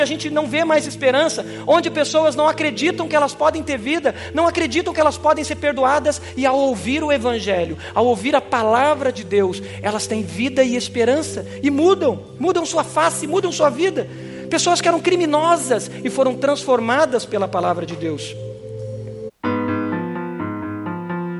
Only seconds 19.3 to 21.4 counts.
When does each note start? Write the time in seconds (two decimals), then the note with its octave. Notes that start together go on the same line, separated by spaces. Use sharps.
19.43 G#2 B3
19.68 G#2
19.92 F3
20.15 F3
20.39 G#2
20.62 G#2
20.86 F3
21.09 F3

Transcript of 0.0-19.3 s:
gente não vê mais esperança, onde pessoas não acreditam que elas podem ter vida, não acreditam que elas podem ser perdoadas, e ao ouvir o Evangelho, ao ouvir a palavra de Deus, elas têm vida e esperança e mudam, mudam sua face, mudam sua vida. Pessoas que eram criminosas e foram transformadas pela palavra de Deus.